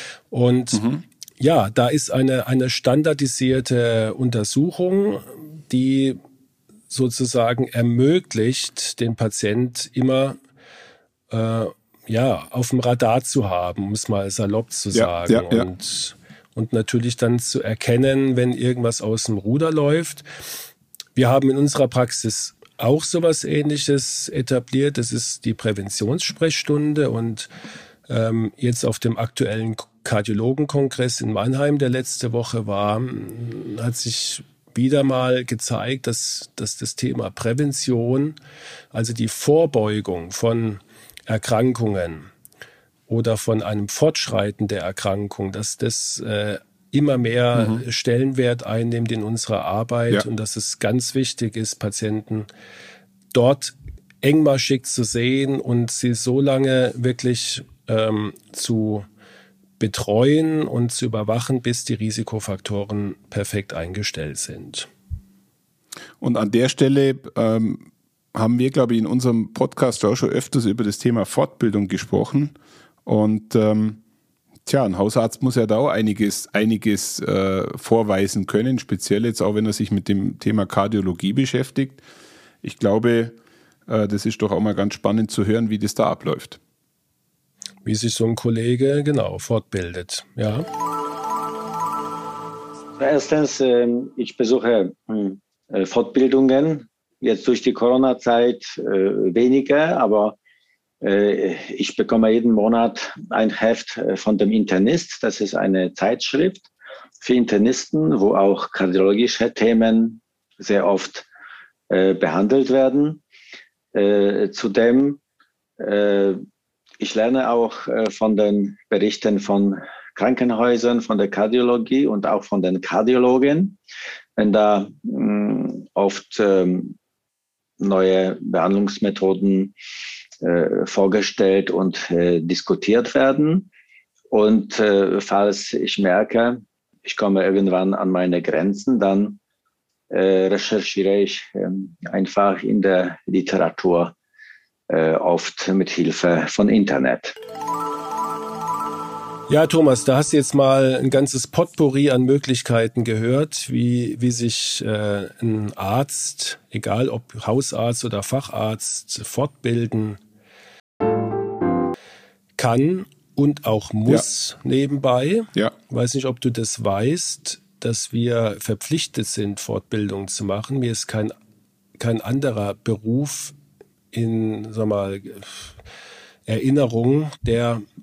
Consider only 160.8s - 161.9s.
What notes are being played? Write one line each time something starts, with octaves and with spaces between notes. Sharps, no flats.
A2 G3 F4 A4
G4
G2 F3 C4 F4 G4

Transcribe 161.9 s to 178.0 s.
kann und auch muss ja. nebenbei. Ja. Weiß nicht, ob du das weißt, dass wir verpflichtet sind, Fortbildung zu machen. Mir ist kein, kein anderer Beruf in, sag mal, Erinnerung, der